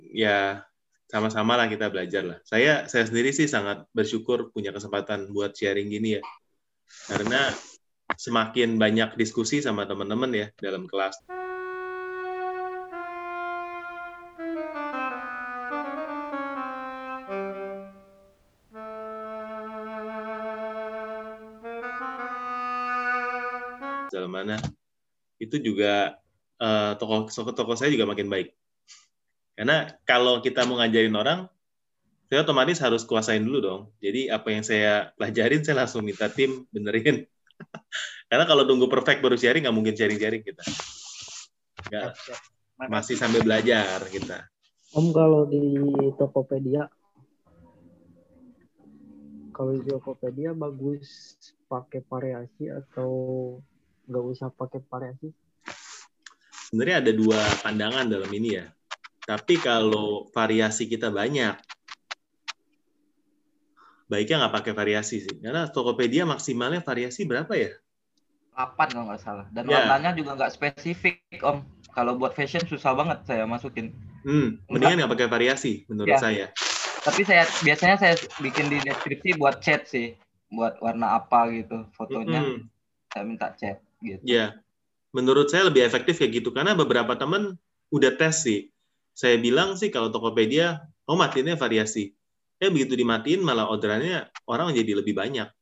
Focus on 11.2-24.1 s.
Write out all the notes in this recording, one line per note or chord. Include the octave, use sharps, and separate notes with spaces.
F#4
F4
E4
D#4
D4
C4
B3
D4
C#4
D#4
D4
C#4
C4
G3
G3
A3
A#3
B3
C4
B3
C#4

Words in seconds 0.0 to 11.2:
ya sama-sama lah kita belajar lah. Saya saya sendiri sih sangat bersyukur punya kesempatan buat sharing gini ya. Karena semakin banyak diskusi sama teman-teman ya dalam kelas